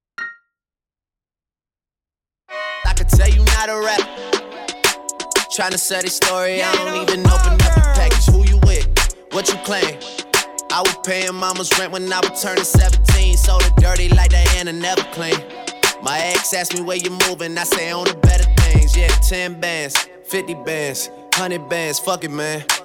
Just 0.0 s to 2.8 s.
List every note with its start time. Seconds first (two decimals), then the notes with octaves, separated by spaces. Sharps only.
0.18 F6 A#6
2.49 F#4 D#5 C6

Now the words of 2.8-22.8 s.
I can tell you not a rap. Tryna sell this story, I don't even open up the package. Who you with? What you claim? I was paying mama's rent when I was turning 17. Sold it dirty like Diana, never clean. My ex asked me where you moving, I say on the better 10 bands, 50 bands, 100 bands, fuck it, man.